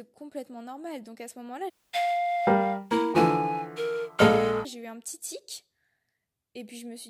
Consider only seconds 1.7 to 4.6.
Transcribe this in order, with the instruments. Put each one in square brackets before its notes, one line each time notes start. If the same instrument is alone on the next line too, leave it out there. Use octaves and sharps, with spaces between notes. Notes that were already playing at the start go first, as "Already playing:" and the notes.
[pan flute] F5
[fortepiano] G3 A#4
[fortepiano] A#3 [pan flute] E4
[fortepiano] D3 E3 F3 [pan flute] G#5
[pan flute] A#4
[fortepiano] A#1 G#3 F6 [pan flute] A4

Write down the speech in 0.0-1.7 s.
complètement normal. Donc à ce moment-là,